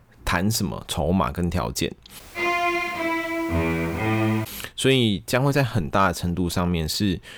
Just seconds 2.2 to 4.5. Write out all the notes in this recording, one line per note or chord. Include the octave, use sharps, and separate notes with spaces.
F4
E4
E2
A2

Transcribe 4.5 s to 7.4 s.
所以将会在很大的程度上面是